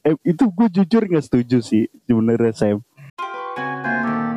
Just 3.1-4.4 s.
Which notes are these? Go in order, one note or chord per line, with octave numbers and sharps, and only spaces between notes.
F4 G4
B4 C#6
C#3 C4 F#4 F#5 G#5
D2 A#3 F4 C5 G#5
A#2 D#3 G4 A4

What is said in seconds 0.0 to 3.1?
Eh, itu gue jujur nggak setuju sih sebenarnya Sam.